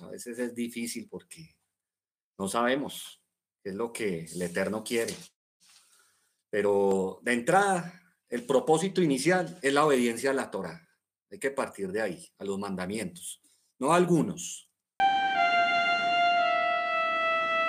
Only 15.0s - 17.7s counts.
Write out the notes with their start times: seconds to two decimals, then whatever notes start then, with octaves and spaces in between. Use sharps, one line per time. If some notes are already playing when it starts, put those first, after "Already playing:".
Already playing: G5
15.38 F5
16.39 E5